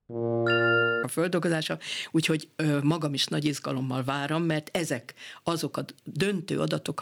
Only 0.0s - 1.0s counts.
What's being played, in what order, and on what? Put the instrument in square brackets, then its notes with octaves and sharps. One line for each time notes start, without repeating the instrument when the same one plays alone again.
[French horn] A#2
[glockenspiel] F6 A6 F7